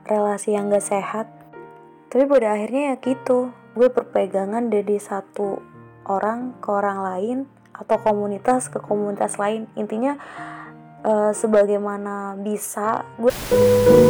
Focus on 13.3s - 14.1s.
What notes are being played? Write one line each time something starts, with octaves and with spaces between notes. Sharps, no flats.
G#2 B4
D#3 F#3 A#3 B4